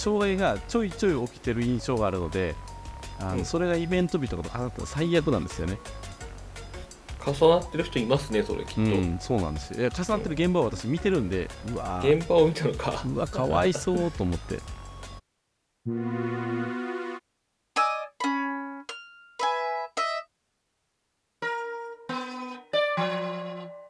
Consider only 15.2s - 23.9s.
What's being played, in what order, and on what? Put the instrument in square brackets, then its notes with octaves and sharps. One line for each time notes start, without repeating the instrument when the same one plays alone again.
[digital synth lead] A#2 [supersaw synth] B3 F4 F#4
[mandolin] D5 D#5 G#5 E6
C#4 B5
F6
B4 E5 G#5
D#5 E5
[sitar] A#4
B3
D5
F3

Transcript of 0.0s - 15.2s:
障害がちょいちょい起きてる印象があるのであの、うん。それがイベント日とかと重なったら最悪なんですよね。重なってる人いますねそれきっと、うん、そうなんですよ。重なってる現場を私見てるんで、うわー。現場を見たのか。うわかわいそうと思って。